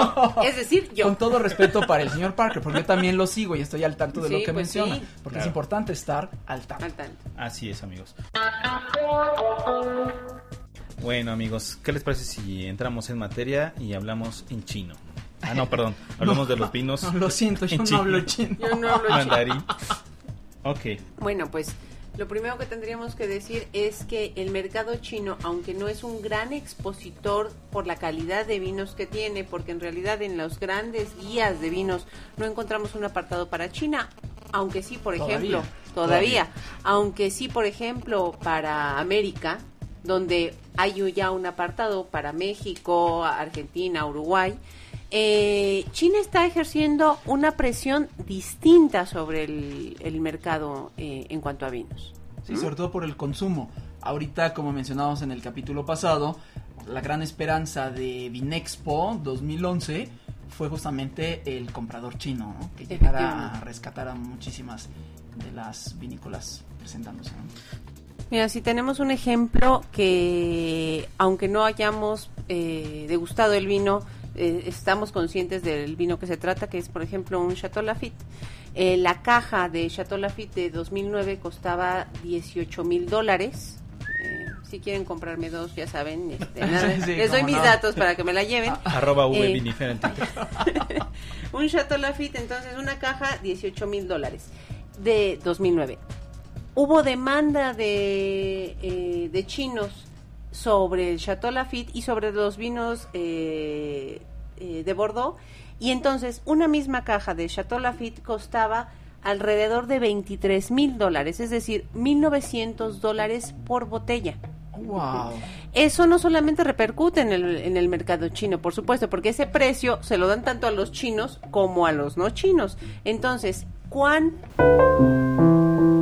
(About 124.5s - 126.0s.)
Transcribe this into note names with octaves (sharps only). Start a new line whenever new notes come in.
D2 B4
C5
C3
E3
E3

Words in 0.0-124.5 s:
no Es decir, yo. con todo respeto para el señor Parker porque yo también lo sigo y estoy al tanto de Sí, lo que pues menciona sí. porque es importante estar al tanto Al tanto. Así es, amigos. Bueno, amigos, ¿qué les parece si entramos en materia y hablamos en chino? Ah, no, perdón. Hablamos de los vinos. No, lo siento yo en no hablo chino Yo no hablo chino. Mandarín. Ok. Bueno, pues lo primero que tendríamos que decir es que el mercado chino, aunque no es un gran expositor por la calidad de vinos que tiene, porque en realidad en los grandes guías de vinos no encontramos un apartado para China, aunque sí, por Todavía. ejemplo, todavía, aunque sí, por ejemplo, para América, donde hay ya un apartado para México, Argentina, Uruguay, eh, China está ejerciendo una presión distinta sobre el, el mercado eh, en cuanto a vinos. Sí, sobre todo por el consumo. Ahorita, como mencionamos en el capítulo pasado, la gran esperanza de Vinexpo 2011 fue justamente el comprador chino, ¿no? que llegara a rescatar a muchísimas de las vinícolas presentándose. ¿no? Mira, si tenemos un ejemplo que, aunque no hayamos eh, degustado el vino, eh, estamos conscientes del vino que se trata, que es, por ejemplo, un Chateau Lafite. Eh, la caja de Chateau Lafite de 2009 costaba 18 mil dólares. Eh, si quieren comprarme dos, ya saben, este, nada, Sí, les doy mis datos para que me la lleven. Arroba Eh, un Chateau Lafite, entonces una caja, 18 mil dólares de 2009. Hubo demanda de, eh, de chinos sobre el Chateau Lafite y sobre los vinos eh, eh, de Bordeaux. Y entonces una misma caja de Chateau Lafite costaba alrededor de 23 mil dólares, es decir, 1.900 dólares por botella. ¡Wow! Eso no solamente repercute en el, en el mercado chino, por supuesto, porque ese precio se lo dan tanto a los chinos como a los no chinos. Entonces, ¿cuán,